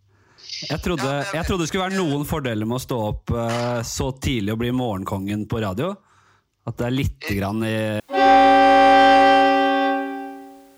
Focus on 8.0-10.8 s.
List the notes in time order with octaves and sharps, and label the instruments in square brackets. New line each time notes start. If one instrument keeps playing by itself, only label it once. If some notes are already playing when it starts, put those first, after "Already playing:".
[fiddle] C#4 G4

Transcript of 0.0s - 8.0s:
Jeg trodde, ja, jeg trodde, det skulle være noen fordeler med å stå opp uh, så tidlig og bli morgenkongen på radio. At det er litt grann i